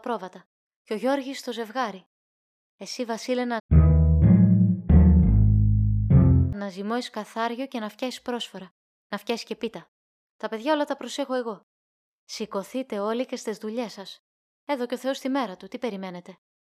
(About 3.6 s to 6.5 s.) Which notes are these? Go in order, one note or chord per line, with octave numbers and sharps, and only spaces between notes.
D#2 D#3 E3
A2 F3 F#3 G#3
D#2 D#3 F3 F#3
G#1
C2 F2 C3 F3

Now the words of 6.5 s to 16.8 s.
να ζυμώσεις καθάριο και να φτιάσεις πρόσφορα. Να φτιάσεις και πίτα. Τα παιδιά όλα τα προσέχω εγώ. Σηκωθείτε όλοι και στις δουλειές σας. Εδώ και ο Θεός τη μέρα του, τι περιμένετε.